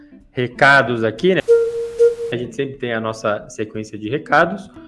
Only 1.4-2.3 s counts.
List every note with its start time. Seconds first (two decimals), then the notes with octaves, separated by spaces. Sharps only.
1.48 A#4
1.99 A#4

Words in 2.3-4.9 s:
A gente sempre tem a nossa sequência de recados.